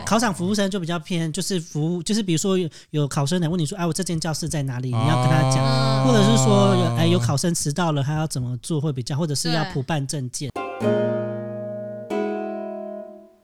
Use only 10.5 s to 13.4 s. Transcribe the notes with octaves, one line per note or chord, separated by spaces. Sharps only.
G4 C5 F5
A#2 G#3 D#5
G#3 E4 F#4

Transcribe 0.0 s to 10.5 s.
考场服务生就比较偏，就是服务，就是比如说有有考生来问你说：“哎，我这间教室在哪里？”你要跟他讲，或者是说有哎有考生迟到了，他要怎么做会比较，或者是要补办证件。